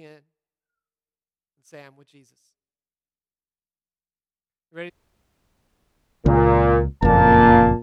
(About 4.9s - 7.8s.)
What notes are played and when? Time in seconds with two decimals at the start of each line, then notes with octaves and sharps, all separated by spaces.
6.26 C#2 A#2
7.02 F#1 F2 A#2 A#3 A5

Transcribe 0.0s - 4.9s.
in and say, I'm with Jesus. You ready